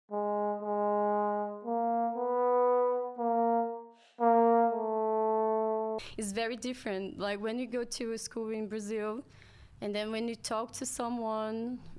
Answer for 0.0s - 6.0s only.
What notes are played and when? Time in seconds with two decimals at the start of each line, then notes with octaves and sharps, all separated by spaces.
0.11 G#3
0.63 G#3
1.65 A#3
2.16 B3
3.18 A#3
4.20 A#3
4.72 A3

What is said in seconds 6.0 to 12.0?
it's very different. Like when you go to a school in Brazil, and then when you talk to someone